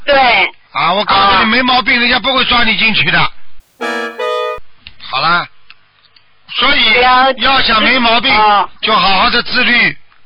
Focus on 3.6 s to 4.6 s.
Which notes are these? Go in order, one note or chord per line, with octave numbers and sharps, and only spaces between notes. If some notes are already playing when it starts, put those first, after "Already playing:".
A#3 B3 E4 A#4 D5 G#5
A4 B4 D#5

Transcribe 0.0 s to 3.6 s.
对。啊，我告诉你，啊没毛病，人家不会抓你进去的。